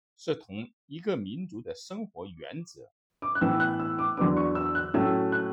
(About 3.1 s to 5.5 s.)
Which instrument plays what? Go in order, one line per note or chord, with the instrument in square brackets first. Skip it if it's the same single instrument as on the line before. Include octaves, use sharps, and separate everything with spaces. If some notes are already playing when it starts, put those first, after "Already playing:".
[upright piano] D6
F#6
A2 E3 B3 E6
F#6
E6
D6
E2 D3 F#3 B3 D4 D6
C#6
E6
F#6
A2 F#3 A3 C#4 E6
F#6